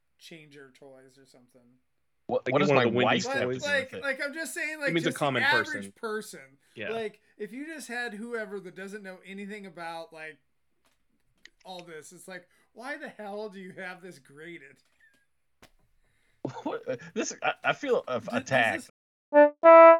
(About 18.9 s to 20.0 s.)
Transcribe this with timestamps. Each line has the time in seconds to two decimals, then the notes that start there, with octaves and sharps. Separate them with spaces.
19.34 D4
19.64 E4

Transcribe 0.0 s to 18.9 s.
changer toys or something? What, Like what does one my of the wife Like, have to toys. do like, like I'm just saying, like means a just common the average person. person. Yeah. Like if you just had whoever that doesn't know anything about like all this, it's like, why the hell do you have this graded? What- this I, I feel uh, does this attacked.